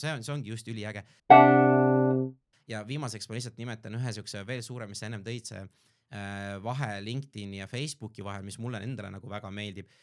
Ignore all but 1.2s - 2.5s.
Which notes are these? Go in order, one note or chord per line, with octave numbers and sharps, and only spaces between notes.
C3 D4 E5 F#5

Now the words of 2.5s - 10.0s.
ja viimaseks ma lihtsalt nimetan ühe siukse veel suurema, mis sa ennem tõid, see vahe LinkedIn'i ja Facebooki vahel, mis mulle endale nagu väga meeldib.